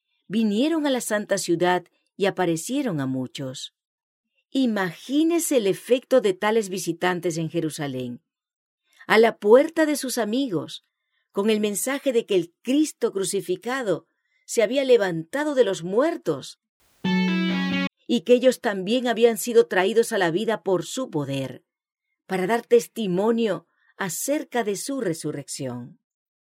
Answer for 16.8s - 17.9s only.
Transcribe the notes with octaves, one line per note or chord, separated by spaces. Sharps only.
F#3 A4
E4
C#4
C#4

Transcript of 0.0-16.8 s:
vinieron a la santa ciudad y aparecieron a muchos. Imagínese el efecto de tales visitantes en Jerusalén. A la puerta de sus amigos, con el mensaje de que el Cristo crucificado se había levantado de los muertos